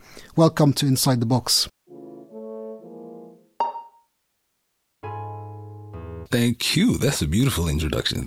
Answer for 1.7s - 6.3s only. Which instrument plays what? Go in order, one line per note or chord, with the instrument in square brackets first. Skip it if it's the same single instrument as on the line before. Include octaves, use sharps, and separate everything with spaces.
[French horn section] C#3 E3 A3 F4
A3 C#5
E3 F3 G#3 A#3
[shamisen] A#5
[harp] G#2 F4 A4 G#5 B5 D#7
E2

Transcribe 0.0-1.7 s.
Welcome to Inside the Box.